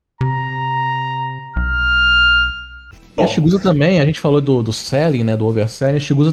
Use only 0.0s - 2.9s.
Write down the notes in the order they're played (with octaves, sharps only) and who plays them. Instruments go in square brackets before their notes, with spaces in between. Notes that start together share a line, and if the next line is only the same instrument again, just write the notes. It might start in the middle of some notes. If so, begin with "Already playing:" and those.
[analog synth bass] C3 [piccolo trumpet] A#5
[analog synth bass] B1 [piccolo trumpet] F6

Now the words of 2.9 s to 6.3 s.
E a Shigusa também, a gente falou do, do selling, né, do overselling, a Shigusa